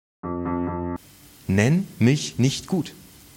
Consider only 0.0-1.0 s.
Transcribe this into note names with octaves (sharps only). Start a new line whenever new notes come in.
F2
F2
F2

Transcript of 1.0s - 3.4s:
nenn mich nicht gut.